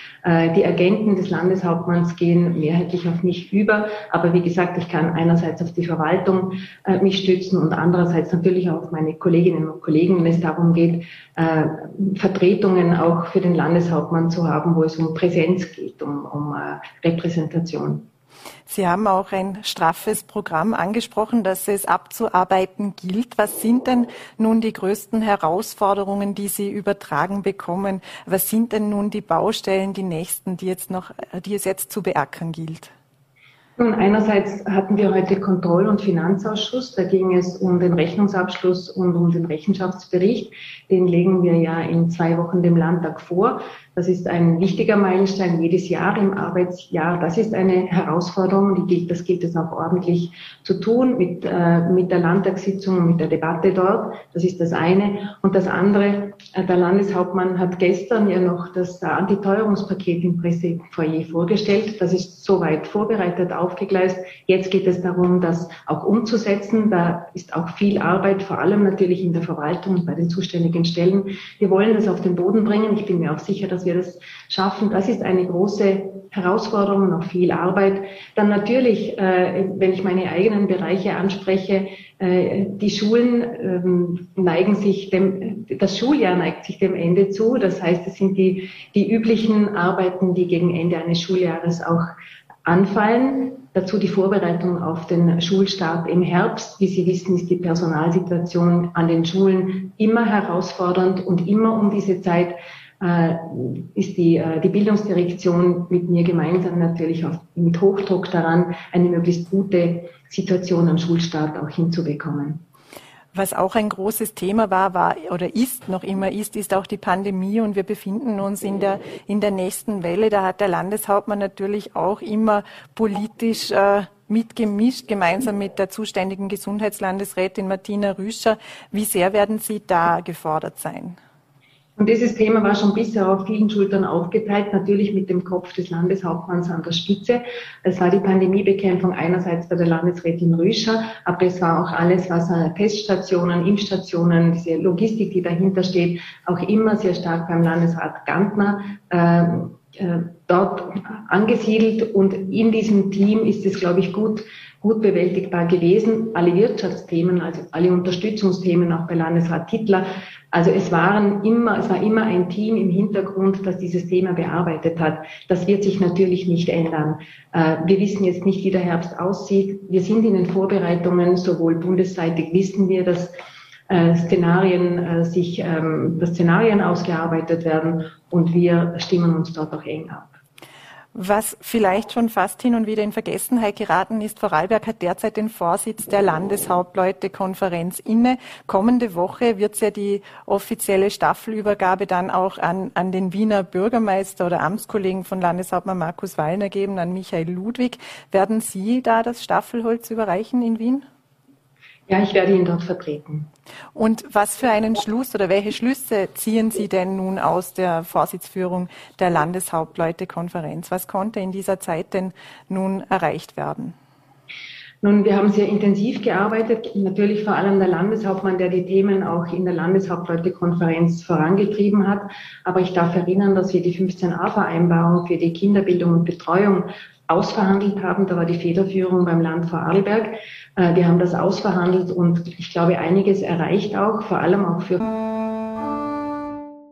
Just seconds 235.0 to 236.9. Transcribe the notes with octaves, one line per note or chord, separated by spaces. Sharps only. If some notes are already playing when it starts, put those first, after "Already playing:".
Already playing: A3
D4